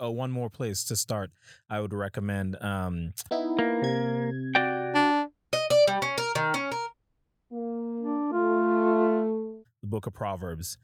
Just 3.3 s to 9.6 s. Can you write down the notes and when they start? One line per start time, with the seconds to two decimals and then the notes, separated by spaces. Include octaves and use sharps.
3.31 B3 D#4 E4
3.59 A#3
3.82 C3 G#6
4.55 F#4 D5 G5
4.95 D4
5.53 D#5
5.70 D5
5.87 G3
6.02 C#4
6.18 A#4
6.35 D#3
6.54 C#4
6.72 A#4
7.53 A#3
8.00 D4
8.32 A3 F4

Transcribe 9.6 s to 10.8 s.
the Book of Proverbs.